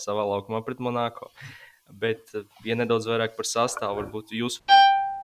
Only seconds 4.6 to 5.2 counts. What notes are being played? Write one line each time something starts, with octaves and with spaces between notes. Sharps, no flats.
G5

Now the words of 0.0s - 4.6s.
savā laukumā pret Monako. Uh, Bet, eh, ja nedaudz vairāk par sastāvu, varbūt jūs